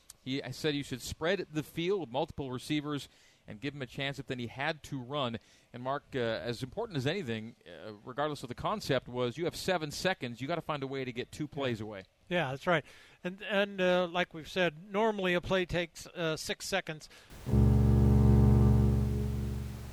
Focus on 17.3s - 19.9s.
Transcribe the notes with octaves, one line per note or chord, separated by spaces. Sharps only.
C#2 A#2